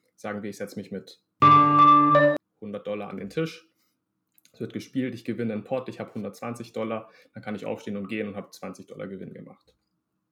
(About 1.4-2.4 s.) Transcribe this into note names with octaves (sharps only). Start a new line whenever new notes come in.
D3 D6
D6
D5